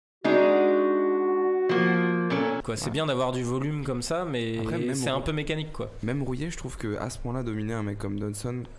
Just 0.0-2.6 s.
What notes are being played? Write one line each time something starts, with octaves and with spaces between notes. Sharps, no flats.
G#3 D4 D#4 F#4
F3 A#3
A#2 C#4 A4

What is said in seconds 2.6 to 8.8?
quoi. C'est bien d'avoir du volume comme ça, mais c'est un peu mécanique. quoi. Même rouillé, je trouve que à ce point-là, dominer un mec comme Dodson,